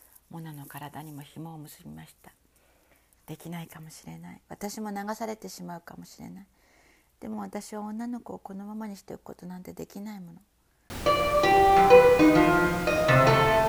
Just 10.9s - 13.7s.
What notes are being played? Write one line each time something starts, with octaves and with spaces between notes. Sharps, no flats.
D5
G4
F#2
B4
D#4
F3
D#5
C3
A3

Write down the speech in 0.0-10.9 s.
モナの体にも紐を結びました。できないかもしれない。私も流されてしまうかもしれない。でも私は女の子をこのままにしておくことなんてできないもの。